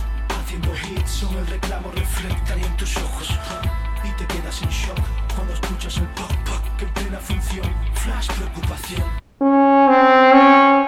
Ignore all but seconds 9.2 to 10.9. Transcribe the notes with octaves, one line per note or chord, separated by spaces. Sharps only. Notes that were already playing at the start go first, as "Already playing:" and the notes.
C#4
C4
C#4